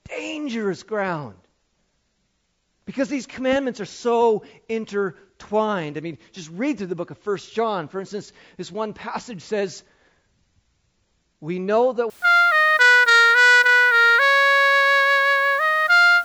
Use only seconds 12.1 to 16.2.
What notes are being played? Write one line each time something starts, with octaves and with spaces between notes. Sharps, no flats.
F5
D#5
B4
A#4
B4
B4
A#4
C#5
D#5
F5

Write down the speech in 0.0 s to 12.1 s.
dangerous ground. Because these commandments are so intertwined. I mean, just read through the book of 1 John. For instance, this one passage says, We know that